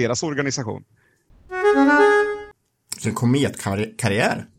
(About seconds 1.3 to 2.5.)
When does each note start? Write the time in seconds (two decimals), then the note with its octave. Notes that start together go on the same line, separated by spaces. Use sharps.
1.51 F#4
1.63 G#4
1.75 C#4
1.87 D4
1.99 G#4